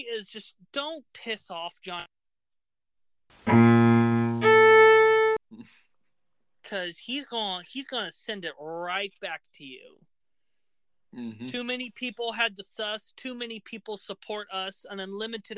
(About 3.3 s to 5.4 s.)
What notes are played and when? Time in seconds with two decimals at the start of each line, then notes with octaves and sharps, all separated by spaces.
3.47 A#2
4.42 A4